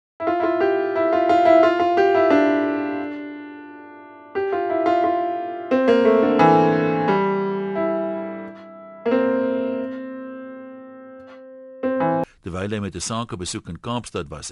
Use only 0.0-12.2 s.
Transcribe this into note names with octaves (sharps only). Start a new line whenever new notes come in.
E4
F4
E4
F4
G4
E4
F4
F4
E4
F4
F4
G4
E4
D4
G4
F4
E4
F4
F4
C4
A#3
A3
D3
E3
G3
E4
A#3
C4
C4
E3